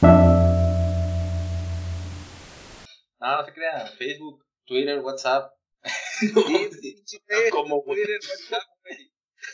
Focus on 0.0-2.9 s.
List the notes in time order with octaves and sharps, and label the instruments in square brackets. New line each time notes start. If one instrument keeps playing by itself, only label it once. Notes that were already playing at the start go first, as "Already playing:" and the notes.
[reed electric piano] F2 D4 E5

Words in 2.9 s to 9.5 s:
No, no se crean, Facebook, Twitter, WhatsApp. Sí, sí, sí, ¿Cómo, güey? Twitter, WhatsApp, güey.